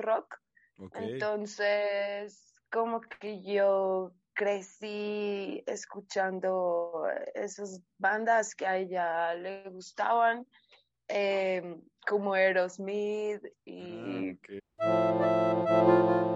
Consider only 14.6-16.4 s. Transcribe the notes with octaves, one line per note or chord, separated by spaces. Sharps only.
A2 F3 E5
D5
E5
A2 F3 E5
F4
F4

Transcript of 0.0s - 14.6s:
rock. Entonces, como que yo crecí escuchando esas bandas que a ella le gustaban, eh, como Aerosmith Ah, y